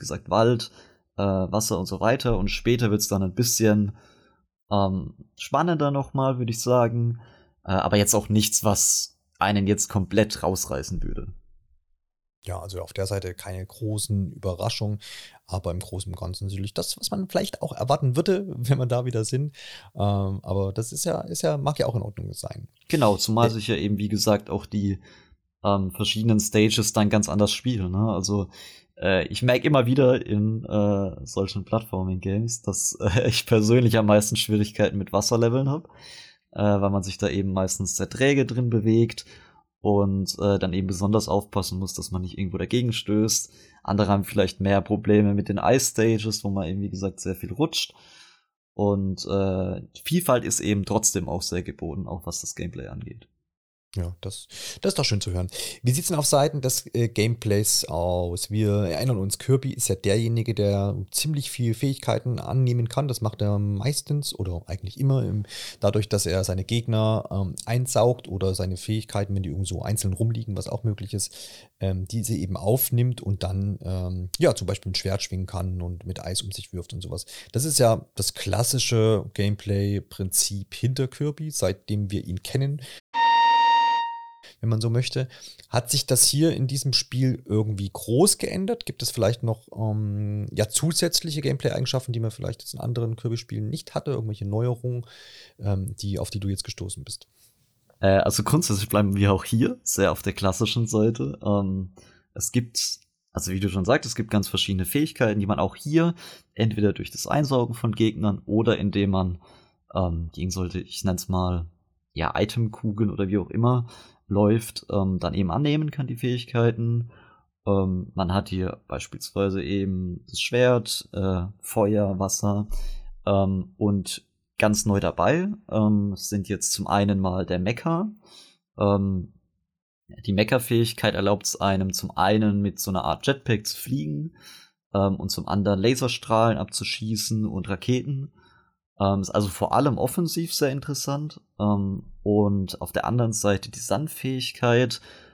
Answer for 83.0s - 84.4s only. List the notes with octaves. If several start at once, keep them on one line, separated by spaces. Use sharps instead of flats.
A#5